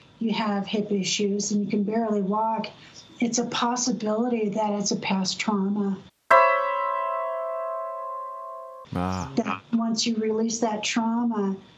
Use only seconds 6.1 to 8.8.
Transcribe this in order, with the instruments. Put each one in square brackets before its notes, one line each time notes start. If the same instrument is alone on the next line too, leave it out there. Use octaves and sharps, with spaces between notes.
[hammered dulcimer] C5 C#5 E5 B5